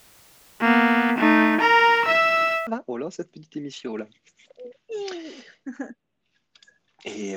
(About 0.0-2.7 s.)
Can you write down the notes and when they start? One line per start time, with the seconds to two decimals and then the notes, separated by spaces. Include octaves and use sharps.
0.61 A#3 B3
1.18 A3 D#4
1.60 A#4 A#5
2.05 E5 E6